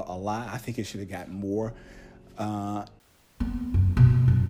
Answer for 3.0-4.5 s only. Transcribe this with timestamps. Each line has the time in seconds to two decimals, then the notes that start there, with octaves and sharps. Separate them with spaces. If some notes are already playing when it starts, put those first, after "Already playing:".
3.40 B3
3.74 F#2
3.97 B2
4.28 F#2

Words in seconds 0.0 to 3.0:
a lot, I think it should have gotten more. Uh,